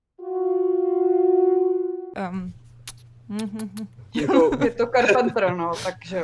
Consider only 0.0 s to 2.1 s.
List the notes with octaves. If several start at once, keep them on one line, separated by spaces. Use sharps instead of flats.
F4 F#4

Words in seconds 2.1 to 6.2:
um, Jako, Je to Carpenter, no, takže...